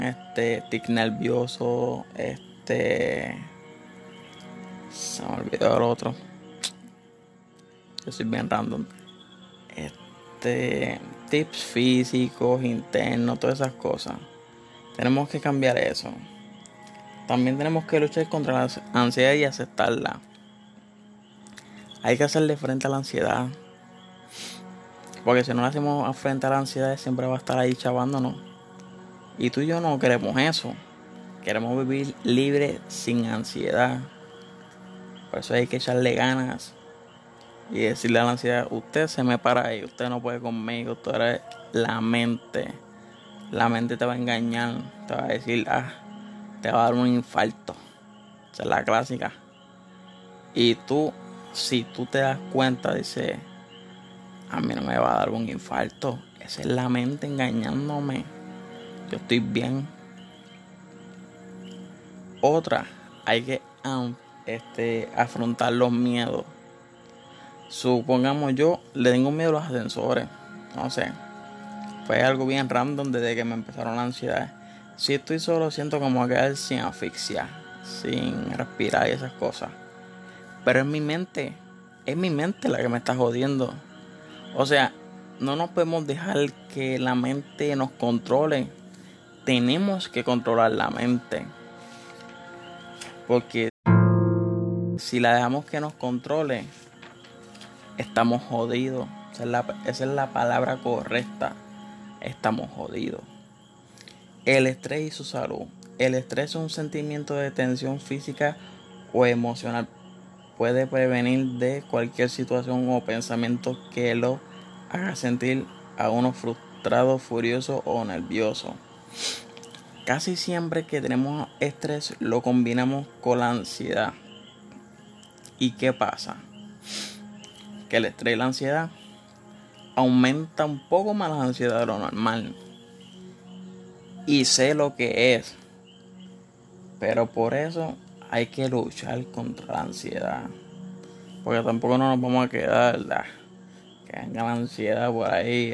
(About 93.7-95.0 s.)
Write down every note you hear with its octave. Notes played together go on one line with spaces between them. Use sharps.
A2 F3 A#3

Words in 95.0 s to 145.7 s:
si la dejamos que nos controle, estamos jodidos. Esa es, la, palabra correcta. Estamos jodidos. El estrés y su salud. El estrés es un sentimiento de tensión física o emocional. Puede prevenir de cualquier situación o pensamiento que lo haga sentir a uno frustrado, furioso o nervioso. Casi siempre que tenemos estrés lo combinamos con la ansiedad. ¿Y qué pasa? Que el estrés y la ansiedad aumenta un poco más la ansiedad de lo normal. Y sé lo que es. Pero por eso hay que luchar contra la ansiedad. Porque tampoco no nos vamos a quedar que venga la ansiedad por ahí